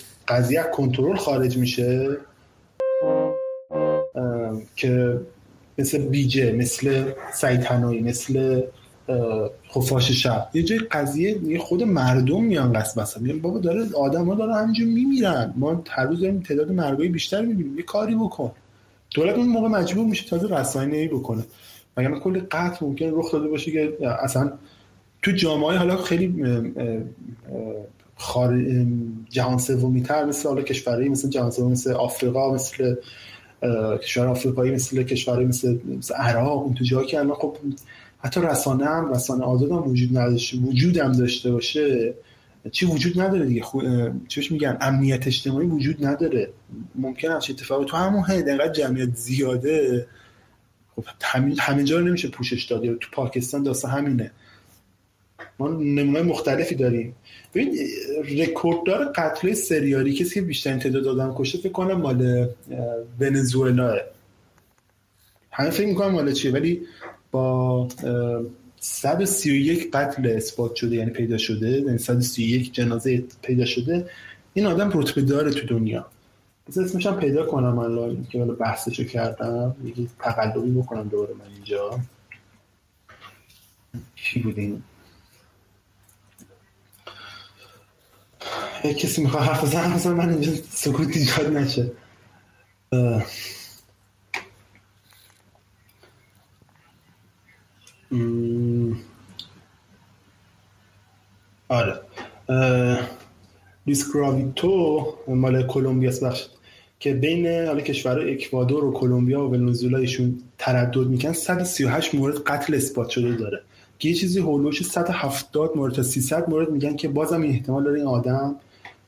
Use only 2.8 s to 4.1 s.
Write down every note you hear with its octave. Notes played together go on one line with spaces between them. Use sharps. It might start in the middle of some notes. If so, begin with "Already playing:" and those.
Already playing: C5
F2 D#3
D#2 D#3 C5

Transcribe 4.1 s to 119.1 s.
که مثل بیجه مثل سیتنایی مثل خفاش شب. یه جای قضیه یه خود مردم میان قصد میگن بابا داره آدم ها داره همینجور میمیرن. ما هر روز داریم تعداد مرگای بیشتر می‌بینیم. یه کاری بکن. دولت اون موقع مجبور میشه تازه رسانه ای بکنه. مگر کل قتل ممکن رخ داده باشه که اصلا تو جامعه حالا خیلی خار... جهان سومی تر مثل حالا کشورهایی مثل جهان سومی مثل آفریقا مثل کشور آفریقایی مثل کشورهایی مثل, مثل عراق اون تو جایی که الان خب حتی رسانه هم رسانه آزاد هم وجود نداشته وجود هم داشته باشه چی وجود نداره دیگه؟ خو... چیش میگن؟ امنیت اجتماعی وجود نداره. ممکن است اتفاقی؟ تو همون هند انقدر جمعیت زیاده. خب همین همین جا نمیشه پوشش داد. تو پاکستان داستان همینه. ما نمونه مختلفی داریم. ببین رکورددار قتل سریالی کسی که بیشترین تعداد آدم کشته فکر کنم مال ونزوئلا همه فکر می‌کنم مال چیه؟ ولی با 131 قتل اثبات شده یعنی پیدا شده یعنی 131 جنازه پیدا شده این آدم رتبه داره تو دنیا. از اسمش هم پیدا کنم الان که حالا بحثشو کردم یکی تقلبی بکنم دوره من اینجا. چی بودیم؟ کسی می‌خواه حرف بزنم من اینجا سکوت ایجاد نشه. آره. لیس گراویتو مال کلمبیا بخش که بین حالا کشور اکوادور و کلمبیا و ونزوئلا ایشون تردد می‌کنن 138 مورد قتل اثبات شده داره. که یه چیزی هولوش 170 مورد تا 300 مورد میگن که بازم این احتمال داره این آدم